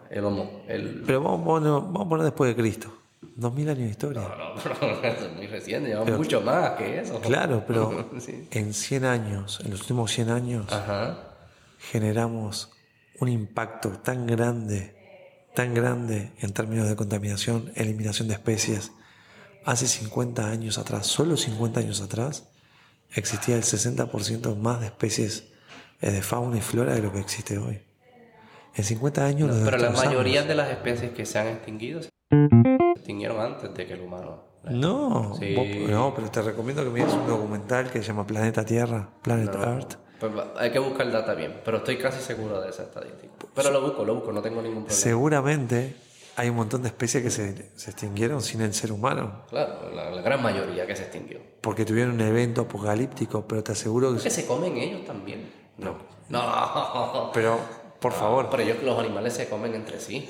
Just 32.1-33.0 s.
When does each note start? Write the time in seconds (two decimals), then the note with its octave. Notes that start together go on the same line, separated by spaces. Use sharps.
32.32 D3
32.52 A#2
32.65 C4
32.80 F4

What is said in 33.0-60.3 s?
extinguieron antes de que el humano. No, Sí. vos- no, pero te recomiendo que mires un documental que se llama Planeta Tierra, Planet Earth. Pues hay que buscar data bien, pero estoy casi seguro de esa estadística. Pero lo busco, lo busco, no tengo ningún problema. Seguramente hay un montón de especies que se, se extinguieron sin el ser humano, Claro, la, la gran mayoría que se extinguió. porque tuvieron un evento apocalíptico, pero te aseguro que... Que se comen ellos también. No. No. Pero, por favor, Pero ellos, los animales se comen entre sí.